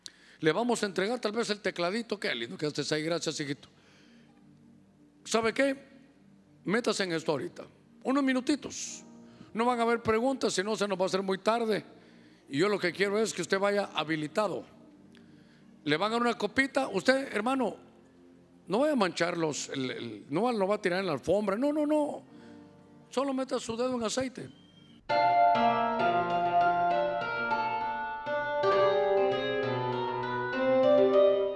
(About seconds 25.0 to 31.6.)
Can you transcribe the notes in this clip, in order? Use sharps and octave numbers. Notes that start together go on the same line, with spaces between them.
D4 F5
A#3 E5
F3 F5
F5
F3
F5
D4 E5
A#4
A#3
A4
D4
D4
G4
G3 G#4
C4
G#4
B2 A4
A#4
B2
B4
C4 C5
D5
G3
D#5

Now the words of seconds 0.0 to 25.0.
Le vamos a entregar tal vez el tecladito, qué lindo que estés ahí, gracias hijito. ¿Sabe qué? Métase en esto ahorita, unos minutitos. No van a haber preguntas, si no se nos va a hacer muy tarde. Y yo lo que quiero es que usted vaya habilitado. Le van a dar una copita. Usted, hermano, no vaya a mancharlos, no lo va a tirar en la alfombra. No, no, no. Solo meta su dedo en aceite.